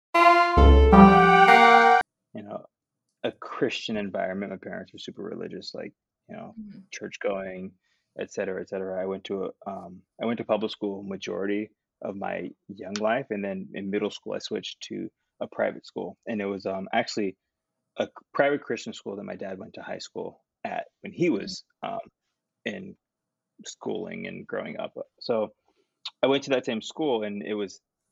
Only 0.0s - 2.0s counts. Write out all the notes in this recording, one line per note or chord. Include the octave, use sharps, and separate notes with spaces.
F4
C#2 A4
F3 G3 G4 F#5 G5
A#3